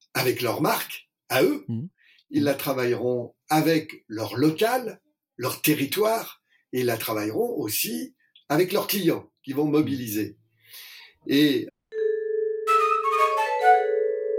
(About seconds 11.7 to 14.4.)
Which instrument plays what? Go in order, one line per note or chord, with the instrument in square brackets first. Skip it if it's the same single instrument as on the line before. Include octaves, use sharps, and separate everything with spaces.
[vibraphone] A4
G#4
[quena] E6
D#6
E6
C#6
D#6
[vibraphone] D#5 [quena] C#6
[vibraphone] C#5
[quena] A5
[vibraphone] B4
[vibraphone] A4 [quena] F#5
[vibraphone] G#4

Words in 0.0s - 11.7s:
avec leur marque, à eux. Mmh. Ils la travailleront avec leur local, leur territoire, et la travailleront aussi avec leurs clients qui vont mobiliser. Et